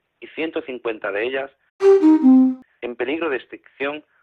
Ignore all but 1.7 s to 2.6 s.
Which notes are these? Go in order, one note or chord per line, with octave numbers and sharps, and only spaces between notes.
G4
D#4
C4